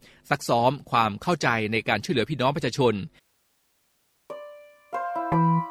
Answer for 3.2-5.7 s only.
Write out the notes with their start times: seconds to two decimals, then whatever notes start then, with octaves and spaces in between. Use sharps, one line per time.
4.30 D5
4.93 C5 F5
5.15 E4
5.32 E3 B5 D6